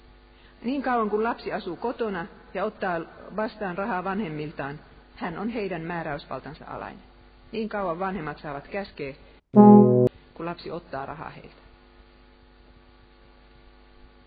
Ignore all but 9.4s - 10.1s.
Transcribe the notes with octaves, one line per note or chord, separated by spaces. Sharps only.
B2 G#3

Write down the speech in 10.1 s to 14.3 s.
kun lapsi ottaa rahaa heiltä.